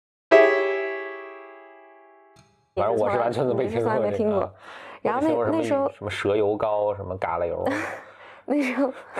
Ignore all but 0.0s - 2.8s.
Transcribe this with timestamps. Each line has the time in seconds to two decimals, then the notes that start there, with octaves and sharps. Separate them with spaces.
0.31 E4 G4 G#4 C#5 E5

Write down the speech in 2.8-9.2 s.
反正我是完全都没听过这个，没听过啊然后那那时候什么蛇油膏，什么嘎啦油，那时候